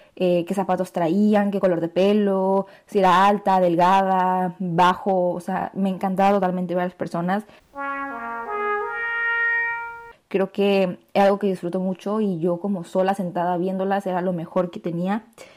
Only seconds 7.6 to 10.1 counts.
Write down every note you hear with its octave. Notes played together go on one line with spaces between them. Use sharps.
C#4
A#3
G#4
A#4